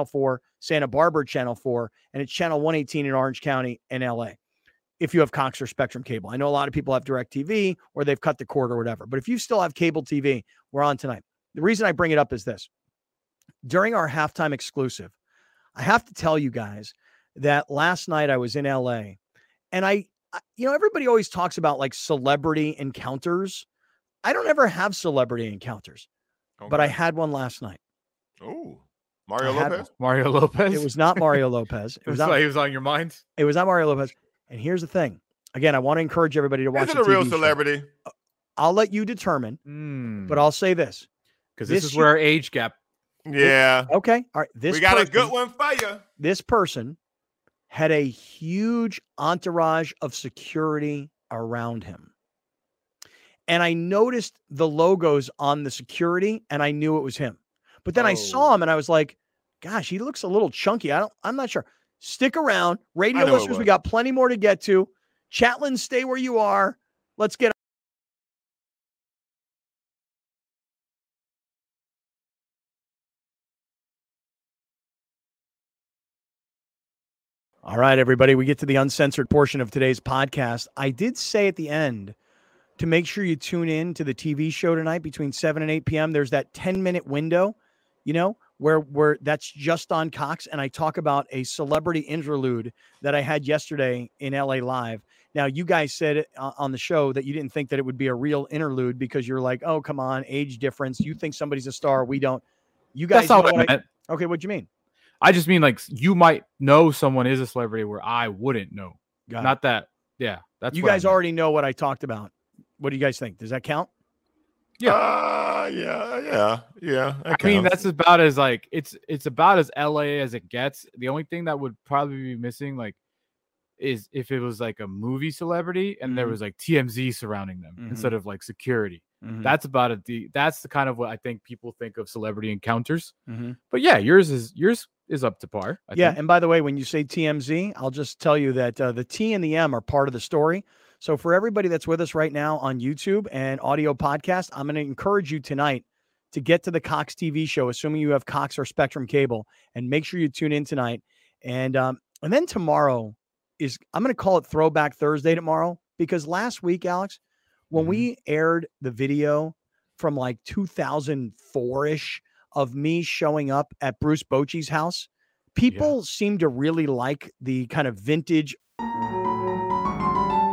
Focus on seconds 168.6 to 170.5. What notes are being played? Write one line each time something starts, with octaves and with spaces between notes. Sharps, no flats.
A#3 A#5
A2
A#5
F#3
A2 B5
F#3
A#5
F#3
F#2 B5
G#1 C#6
F#2 C6
G3 B5
G3 A5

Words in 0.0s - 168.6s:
4, Santa Barbara Channel 4, and it's Channel 118 in Orange County and LA if you have Cox or Spectrum cable. I know a lot of people have DirecTV or they've cut the cord or whatever. But if you still have cable TV, we're on tonight. The reason I bring it up is this. During our halftime exclusive, I have to tell you guys that last night I was in LA and I you know, everybody always talks about like celebrity encounters. I don't ever have celebrity encounters, okay. but I had one last night. Oh, Mario Lopez? Mario Lopez? It was not Mario Lopez. It was, not, he was on your mind. It was not Mario Lopez. And here's the thing. Again, I want to encourage everybody to watch. Is it a real show. celebrity? I'll let you determine, mm. but I'll say this because this, this, is where our age gap. Yeah. okay. All right. This we got person, a good one for you. This person had a huge entourage of security around him. And I noticed the logos on the security and I knew it was him. But then oh. I saw him and I was like, gosh, he looks a little chunky. I don't, I'm not sure. Stick around. Radio listeners, we got plenty more to get to. Chatland, stay where you are. Let's get All right, everybody, we get to the uncensored portion of today's podcast. I did say at the end to make sure you tune in to the TV show tonight between 7 and 8 p.m. There's that 10 minute window, you know, where where that's just on Cox and I talk about a celebrity interlude that I had yesterday in LA Live. Now, you guys said uh, on the show that you didn't think that it would be a real interlude because you're like, "Oh, come on, age difference. You think somebody's a star, we don't." You guys That's what I meant. I, okay, what do you mean? I just mean like you might know someone is a celebrity where I wouldn't know. Got Not it. that. Yeah, that's you guys already know what I talked about. What do you guys think? Does that count? Yeah, uh, yeah, yeah, yeah. I mean, that's about as like it's it's about as LA as it gets. The only thing that would probably be missing, like, is if it was like a movie celebrity and mm-hmm. there was like TMZ surrounding them mm-hmm. instead of like security. Mm-hmm. That's about it. That's the kind of what I think people think of celebrity encounters. Mm-hmm. But yeah, yours is yours is up to par. I yeah, think. and by the way, when you say TMZ, I'll just tell you that uh, the T and the M are part of the story. So for everybody that's with us right now on YouTube and audio podcast, I'm going to encourage you tonight to get to the Cox TV show, assuming you have Cox or Spectrum cable, and make sure you tune in tonight. And um, and then tomorrow is I'm going to call it Throwback Thursday tomorrow because last week, Alex, when mm-hmm. we aired the video from like 2004 ish of me showing up at Bruce Bochy's house, people yeah. seem to really like the kind of vintage